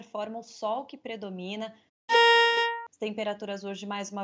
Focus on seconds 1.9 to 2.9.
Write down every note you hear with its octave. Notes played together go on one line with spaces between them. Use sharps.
A#4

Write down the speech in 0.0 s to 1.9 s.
forma, o sol que predomina,